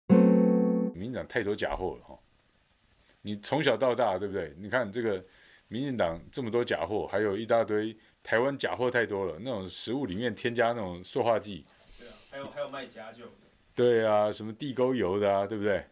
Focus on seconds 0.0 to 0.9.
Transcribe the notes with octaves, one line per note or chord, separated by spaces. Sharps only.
F#3 A3 B3 C4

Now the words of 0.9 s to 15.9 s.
民进党太多假货了哈。你从小到大，对不对？你看这个民进党这么多假货，还有一大堆。台湾假货太多了，那种食物里面添加那种塑化剂。还有还有卖假酒的。对啊，什么地沟油的啊，对不对？